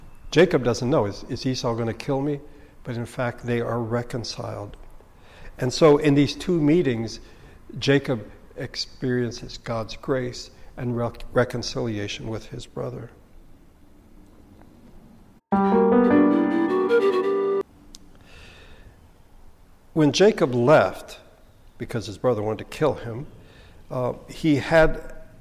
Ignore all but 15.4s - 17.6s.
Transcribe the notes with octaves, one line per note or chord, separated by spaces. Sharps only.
G3 G4
A#3 F#4
B3
G4
D4 F#4
E4
E4
F#4
A#4
G4
F#4
G4